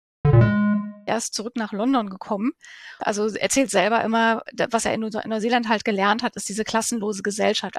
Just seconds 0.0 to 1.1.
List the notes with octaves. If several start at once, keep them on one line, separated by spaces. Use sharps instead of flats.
D3
A#2
G#3